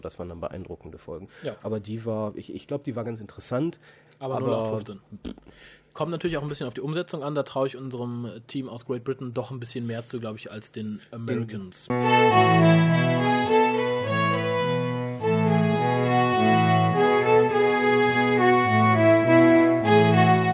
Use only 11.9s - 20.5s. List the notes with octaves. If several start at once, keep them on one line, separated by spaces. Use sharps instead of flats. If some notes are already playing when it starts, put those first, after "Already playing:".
Already playing: B2
A4
A2 E3 F#4
E4
B2 E4
G#4
B2 A4
B4
A2 E3 C#5
B4
B2
A2 E3 A4
G#4
B2
F#4
A2 E3
B2 G#4
A4
B2 G#4
B2
F#4
A2 E3
E4
B2 E4
A2 E3 G#4
F#4